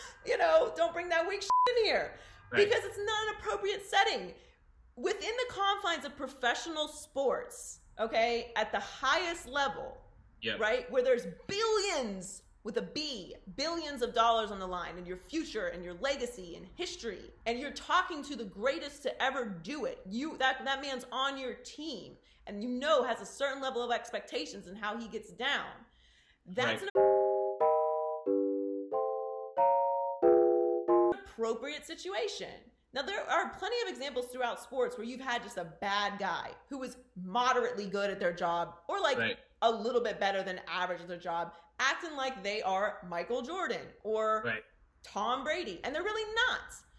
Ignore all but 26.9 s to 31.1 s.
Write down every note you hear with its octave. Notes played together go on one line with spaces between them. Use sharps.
G4 C5 D#5 G#5
A#4 D#5 G5 B5
D4 G4 B4
A4 C5 E5 G5 C6
C#5 F5 A#5
F4 G#4 B4 E5 G5
F4 A#4 D#5 G#5 C6